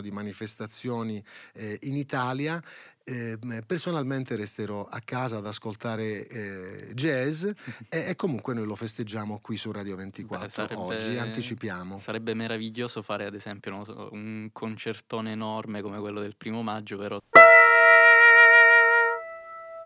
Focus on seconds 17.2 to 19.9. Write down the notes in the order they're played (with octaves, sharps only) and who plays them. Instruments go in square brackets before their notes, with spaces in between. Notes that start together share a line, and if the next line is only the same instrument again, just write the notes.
[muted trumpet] A#4 [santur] E5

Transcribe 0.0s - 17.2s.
di manifestazioni eh, in Italia. Eh, personalmente resterò a casa ad ascoltare eh, jazz e, e comunque noi lo festeggiamo qui su Radio 24 Beh, sarebbe- oggi, anticipiamo. Sarebbe meraviglioso fare ad esempio so, un concertone enorme come quello del primo maggio, però